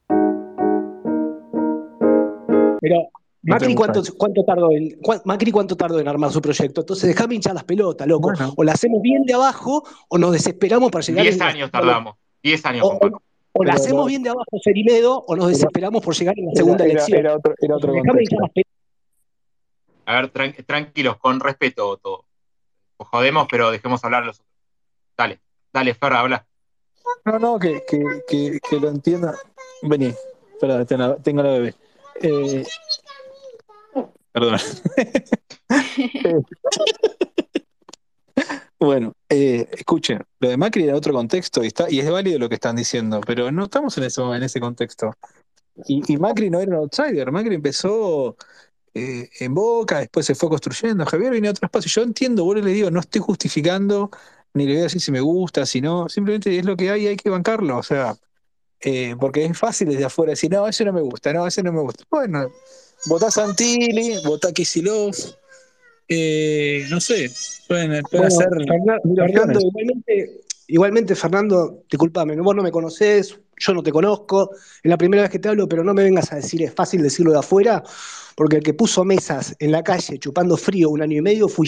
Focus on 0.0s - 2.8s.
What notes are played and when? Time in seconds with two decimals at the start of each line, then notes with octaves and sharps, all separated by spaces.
0.10 G#3 D#4 F#4
0.58 G#3 D#4 F#4
1.05 A#3 D#4 A#4
1.53 A#3 D#4 A#4
2.01 A#3 D#4 G#4 C5
2.49 A#3 D#4 G#4 C5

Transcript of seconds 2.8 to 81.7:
pero Macri cuánto, tardó en cua- Macri cuánto tardó en armar su proyecto. Entonces déjame hinchar las pelotas, loco. Bueno. O la hacemos bien de abajo o nos desesperamos para llegar Diez en la- años tardamos. Diez años O, Paco. o la hacemos no- bien de abajo, Serimedo, o nos desesperamos por llegar en la Era, segunda era- elección. era otro, era otro Déjame hinchar contexto. las pelotas. A ver, tran- tranquilos, con respeto todo. Os jodemos, pero dejemos hablar a los otros. Dale, dale, Ferra, habla. No, no, que, que, que, que lo entienda. Vení, espera, tengo la, tengo la bebé. Eh, perdón. bueno, eh, escuchen, lo de Macri era otro contexto y, está, y es válido lo que están diciendo, pero no estamos en, eso, en ese contexto. Y, y Macri no era un outsider, Macri empezó eh, en Boca, después se fue construyendo, Javier viene a otro espacio. Yo entiendo, vos le digo, no estoy justificando, ni le voy a decir si me gusta, si no, simplemente es lo que hay, hay que bancarlo, o sea, eh, porque es fácil desde afuera decir, no, ese no me gusta, no, ese no me gusta. Bueno, votá Santilli, votá Kicillof, eh, no sé, pueden, pueden Bueno, hacer Fernan- mil Fernando, igualmente, igualmente, Fernando, discúlpame, vos no me conocés, yo no te conozco, es la primera vez que te hablo, pero no me vengas a decir, es fácil decirlo de afuera, porque el que puso mesas en la calle chupando frío un año y medio fui